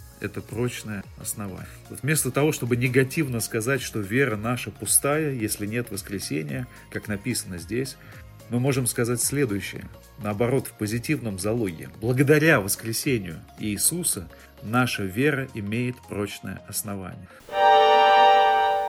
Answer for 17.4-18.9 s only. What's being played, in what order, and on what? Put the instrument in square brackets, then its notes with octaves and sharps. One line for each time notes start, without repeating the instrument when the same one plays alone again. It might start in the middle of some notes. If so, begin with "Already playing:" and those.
[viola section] A4 B4 D5 G5 A#5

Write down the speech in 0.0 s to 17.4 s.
это прочное основание. Вот вместо того, чтобы негативно сказать, что вера наша пустая, если нет воскресения, как написано здесь, мы можем сказать следующее. Наоборот, в позитивном залоге. Благодаря воскресению Иисуса наша вера имеет прочное основание.